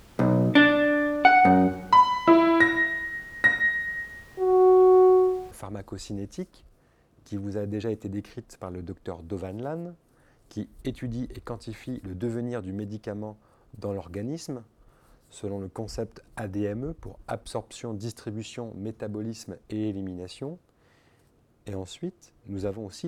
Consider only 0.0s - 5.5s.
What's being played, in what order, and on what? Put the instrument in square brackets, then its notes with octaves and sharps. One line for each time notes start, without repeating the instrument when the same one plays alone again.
[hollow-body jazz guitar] B1
D4
F#5
F#2
[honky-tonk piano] B5
E4
A#6
A#6
[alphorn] F#4